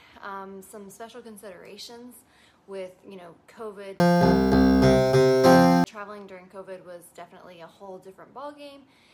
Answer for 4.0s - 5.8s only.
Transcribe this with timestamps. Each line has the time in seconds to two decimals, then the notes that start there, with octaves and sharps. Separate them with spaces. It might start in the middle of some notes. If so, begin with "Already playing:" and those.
Already playing: F3
4.21 C2
4.52 C2
4.82 C3
5.13 C3
5.44 F3 C4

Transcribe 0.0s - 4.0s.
um, some special considerations with you know COVID.